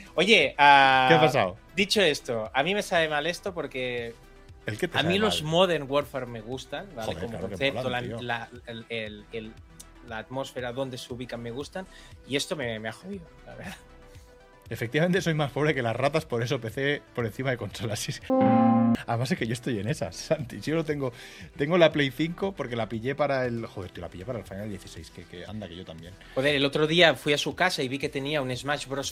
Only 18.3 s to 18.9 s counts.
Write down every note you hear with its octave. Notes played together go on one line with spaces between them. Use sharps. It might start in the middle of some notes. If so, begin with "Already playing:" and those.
Already playing: C4
A2
A#2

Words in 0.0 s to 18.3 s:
Oye, ah, ¿Qué ha pasado? Dicho esto, a mí me sabe mal esto porque El que te A mí mal. los Modern Warfare me gustan, ¿vale? Joder, como claro concepto, molan, tío. la, la- el- el- el- la atmósfera donde se ubican me gustan. Y esto me, me ha jodido, la verdad. Efectivamente soy más pobre que las ratas, por eso PC por encima de consolas.